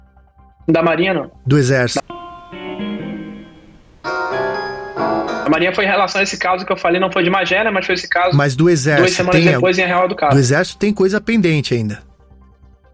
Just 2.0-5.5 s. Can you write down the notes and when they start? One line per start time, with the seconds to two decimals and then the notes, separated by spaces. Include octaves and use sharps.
2.10 F4
2.52 F#3 D4 F#4
2.68 D#4
2.79 G#3 A#4
3.00 E3 C4 D#4
4.04 D#4 F4 F#4 A#4 C5 D#5
4.31 G2 C3 D5 G#5
4.54 G#4
4.97 C#2 F#2 A2 C#3 E3 F#3
5.28 A#3 B3 D#5 F5 G5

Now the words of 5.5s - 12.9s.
Da Marinha foi em relação a esse caso que eu falei, não foi de Magé, né? Mas foi esse caso. Mas do Exército. Duas semanas tem depois em Real do Cabo. Do Exército tem coisa pendente ainda.